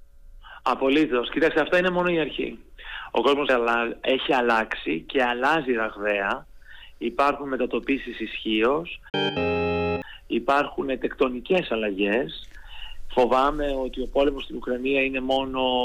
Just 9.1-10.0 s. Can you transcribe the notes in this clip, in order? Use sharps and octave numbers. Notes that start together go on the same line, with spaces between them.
D3 G3 A#4 G5 G#5 G6
F2 C4 G#4 D#5 E6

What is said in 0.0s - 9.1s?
Απολύτως. Κοιτάξτε, αυτά είναι μόνο η αρχή. Ο κόσμος έχει αλλάξει και αλλάζει ραγδαία. Υπάρχουν μετατοπίσεις ισχύω,